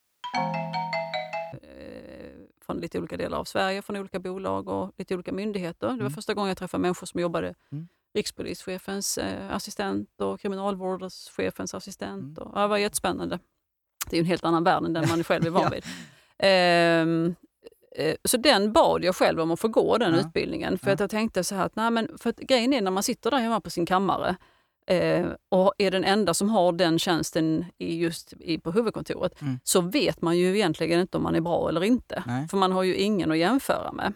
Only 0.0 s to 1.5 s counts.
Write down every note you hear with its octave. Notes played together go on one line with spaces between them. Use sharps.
B5
E3 G#3 B3 F#5 A#5
E5 G#5
F#5 A#5
E5 G#5
D#5 F#5
E5 G#5